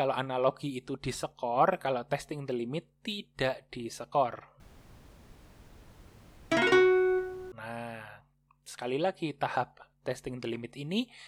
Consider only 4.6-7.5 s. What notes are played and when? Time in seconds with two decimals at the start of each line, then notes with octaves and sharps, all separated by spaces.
6.51 E4
6.57 A#3
6.62 F#4
6.67 A#4
6.72 F#4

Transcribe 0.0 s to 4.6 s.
Kalau analogi itu disekor, kalau testing the limit tidak disekor.